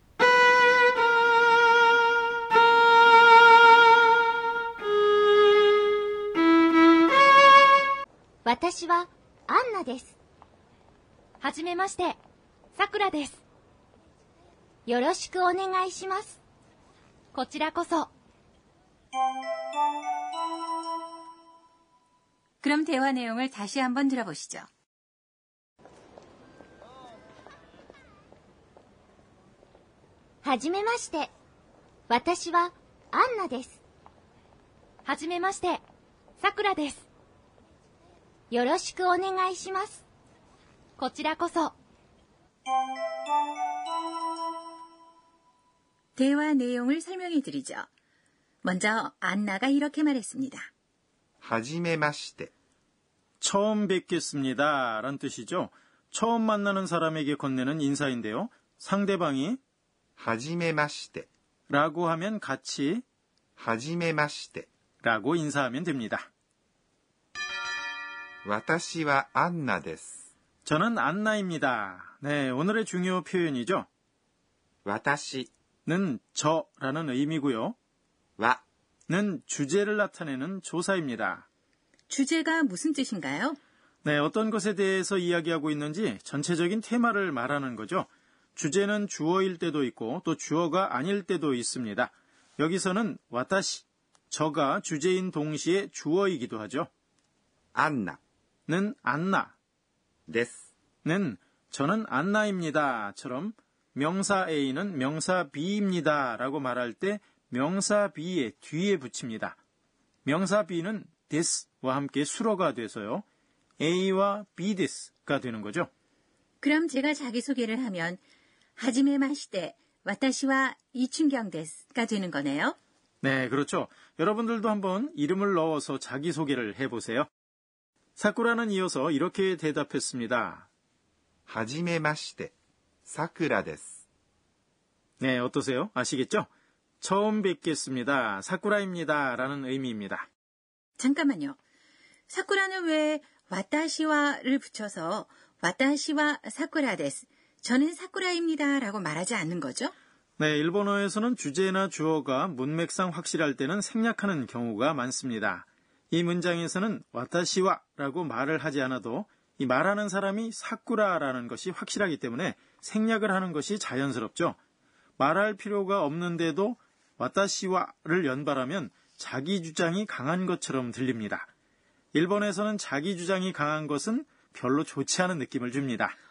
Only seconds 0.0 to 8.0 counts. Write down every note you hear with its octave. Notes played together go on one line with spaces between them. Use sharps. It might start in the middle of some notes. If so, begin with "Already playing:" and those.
B4
A#4
A#4
G#4
E4
E4
C#5